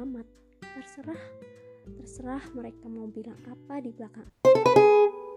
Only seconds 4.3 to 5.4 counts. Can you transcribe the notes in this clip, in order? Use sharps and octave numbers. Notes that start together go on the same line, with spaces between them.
C5
A4
B4
G#4